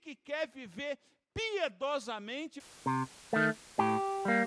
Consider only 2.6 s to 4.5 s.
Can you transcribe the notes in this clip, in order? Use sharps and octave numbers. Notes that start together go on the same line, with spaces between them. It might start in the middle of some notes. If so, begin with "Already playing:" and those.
C3
D#3 A3
A2 G4
G3 A#3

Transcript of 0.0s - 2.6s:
que quer viver piedosamente